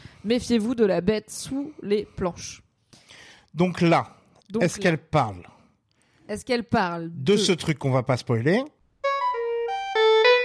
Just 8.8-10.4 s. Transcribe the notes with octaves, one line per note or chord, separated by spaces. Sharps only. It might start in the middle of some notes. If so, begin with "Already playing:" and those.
C#5
B5
A#4
G5
A4
B4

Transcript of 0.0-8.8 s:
Méfiez-vous de la bête sous les planches. Donc là, est-ce qu'elle parle est-ce qu'elle parle de de, ce truc qu'on va pas spoiler